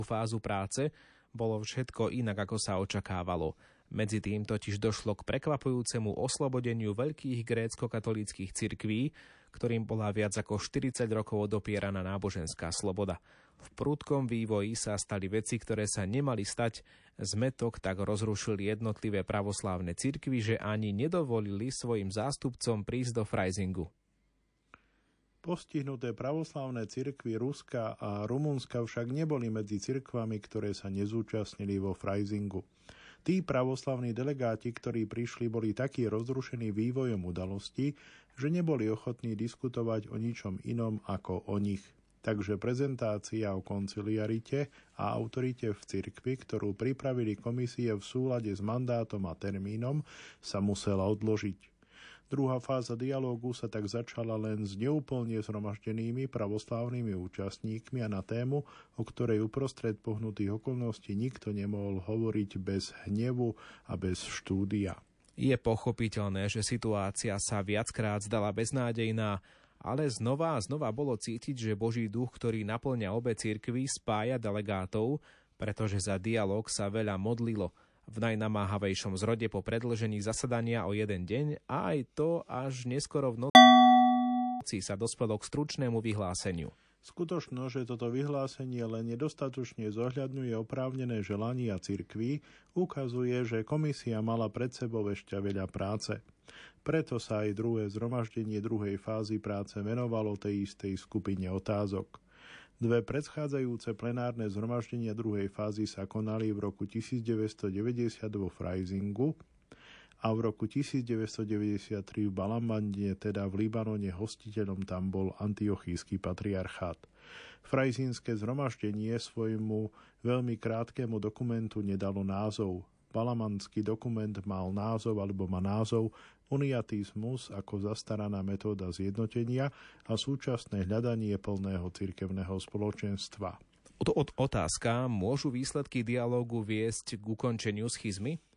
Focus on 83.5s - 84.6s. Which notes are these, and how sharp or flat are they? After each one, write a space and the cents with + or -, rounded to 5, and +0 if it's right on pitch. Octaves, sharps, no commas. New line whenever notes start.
B3 +0 F#5 +15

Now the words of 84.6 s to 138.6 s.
noci sa dospelo k stručnému vyhláseniu. Skutočno, že toto vyhlásenie len nedostatočne zohľadňuje oprávnené želania cirkví, ukazuje, že komisia mala pred sebou ešte veľa práce. Preto sa aj druhé zhromaždenie druhej fázy práce venovalo tej istej skupine otázok. Dve predchádzajúce plenárne zhromaždenia druhej fázy sa konali v roku 1990 vo Freisingu a v roku 1993 v Balamande, teda v Libanone, hostiteľom tam bol antiochísky patriarchát. Frajzínske zhromaždenie svojmu veľmi krátkemu dokumentu nedalo názov. Balamanský dokument mal názov alebo má názov Uniatizmus ako zastaraná metóda zjednotenia a súčasné hľadanie plného cirkevného spoločenstva. Otázka, môžu výsledky dialógu viesť k ukončeniu schizmy?